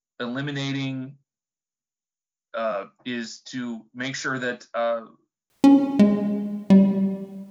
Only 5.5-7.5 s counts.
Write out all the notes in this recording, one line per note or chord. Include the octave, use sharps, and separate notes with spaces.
C#4
G#3
G3